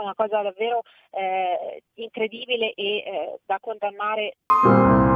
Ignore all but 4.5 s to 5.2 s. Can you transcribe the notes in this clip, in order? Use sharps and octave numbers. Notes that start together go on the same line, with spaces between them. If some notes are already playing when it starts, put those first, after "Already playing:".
Already playing: C6 D#6
A#2 G3 C4
C2